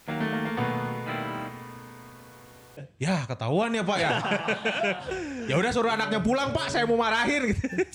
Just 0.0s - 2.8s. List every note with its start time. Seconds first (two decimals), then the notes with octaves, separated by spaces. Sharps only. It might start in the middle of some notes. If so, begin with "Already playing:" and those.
0.08 D#2 D#3 F#3 A#3
0.20 A3
0.33 A#3
0.45 A#3
0.57 D#2 B2 D#3 F#3 B3
1.06 D#2 D#3 G3 C4 E4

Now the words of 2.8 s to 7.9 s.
ya, ketahuan ya, Pak ya. ya udah suruh anaknya pulang, Pak. Saya mau marahin gitu.